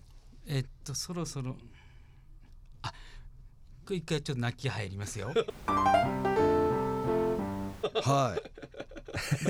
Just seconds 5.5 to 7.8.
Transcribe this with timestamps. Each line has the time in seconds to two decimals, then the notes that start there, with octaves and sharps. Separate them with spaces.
5.68 G2 G3 D6
5.77 C6
5.86 G5
5.94 F5
6.03 C3 G3
6.25 G4
6.36 F2 D3 A3 A4
6.70 C3 G3
7.04 C3 F3 A3
7.38 G2 G3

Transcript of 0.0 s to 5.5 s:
えっとそろそろ。あこれ一回ちょっと泣き入りますよ。